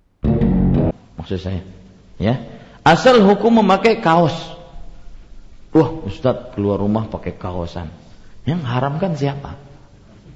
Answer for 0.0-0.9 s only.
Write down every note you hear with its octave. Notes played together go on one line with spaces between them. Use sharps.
D2 A#2
F#1
E2 G#2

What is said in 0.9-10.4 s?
maksud saya? Ya. Asal hukum memakai kaos. Wah, Ustadz keluar rumah pakai kaosan. Yang haramkan siapa?